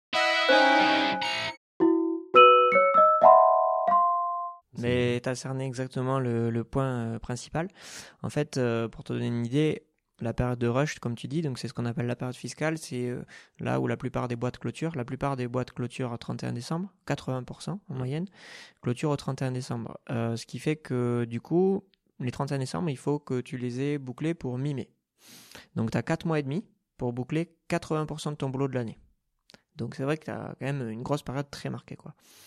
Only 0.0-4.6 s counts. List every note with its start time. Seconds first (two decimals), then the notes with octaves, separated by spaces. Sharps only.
0.14 E4 D#5 F#5 E6
0.49 C#4 D#4 C5 G5 G#5 F#6
0.80 G3 E4
1.22 E4 A#5 C#7
1.80 E4 F#4
2.34 F#4 B4 E6 D#7 F#7
2.72 C#5 E6 C#7
2.94 D#5 E6
3.22 D#5 E5 F#5 A5 B5 C6
3.88 F5 C6